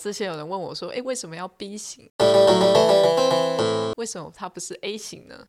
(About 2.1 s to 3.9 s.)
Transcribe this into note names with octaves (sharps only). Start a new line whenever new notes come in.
A2 G3
G3
A2 F#3
G3
E3 A3
G3
E3
C4
E3
A2